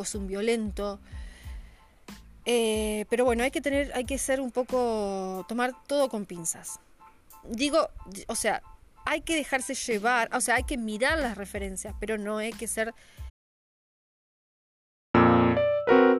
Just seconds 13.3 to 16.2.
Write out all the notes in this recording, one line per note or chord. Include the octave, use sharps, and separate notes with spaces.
F2 A#2 E6
D5
C4 F#4 A#4 B4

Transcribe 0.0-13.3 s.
es un violento. Eh, pero bueno, hay que tener, hay que ser un poco, tomar todo con pinzas. Digo, o sea, hay que dejarse llevar, o sea, hay que mirar las referencias, pero no hay que ser